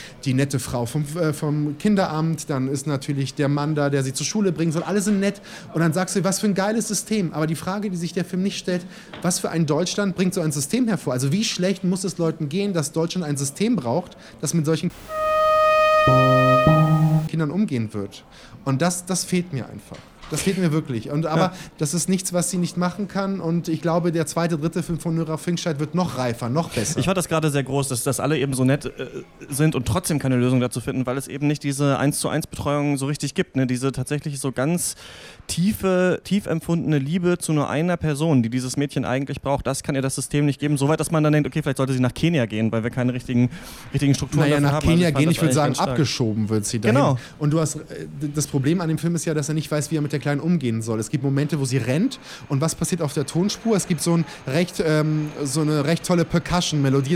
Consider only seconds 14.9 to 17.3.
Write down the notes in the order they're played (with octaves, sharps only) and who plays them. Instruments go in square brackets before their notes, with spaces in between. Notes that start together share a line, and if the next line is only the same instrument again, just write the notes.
[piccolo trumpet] D#5
[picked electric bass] C3
D#3 E3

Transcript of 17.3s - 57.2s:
Kindern umgehen wird? Und das, das fehlt mir einfach. Das fehlt mir wirklich. Und, aber ja. das ist nichts, was sie nicht machen kann. Und ich glaube, der zweite, dritte Film von Nora Finkscheid wird noch reifer, noch besser. Ich fand das gerade sehr groß, dass, dass alle eben so nett äh, sind und trotzdem keine Lösung dazu finden, weil es eben nicht diese 1 zu 1 Betreuung so richtig gibt. Ne? Diese tatsächlich so ganz tiefe, tief empfundene Liebe zu nur einer Person, die dieses Mädchen eigentlich braucht, das kann ihr das System nicht geben. Soweit, dass man dann denkt, okay, vielleicht sollte sie nach Kenia gehen, weil wir keine richtigen, richtigen Strukturen naja, nach haben. Kenia also gehen, ich würde sagen, abgeschoben wird sie dahin. Genau. Und du hast, äh, das Problem an dem Film ist ja, dass er nicht weiß, wie er mit der Kleinen umgehen soll. Es gibt Momente, wo sie rennt und was passiert auf der Tonspur? Es gibt so, ein recht, ähm, so eine recht tolle Percussion-Melodie.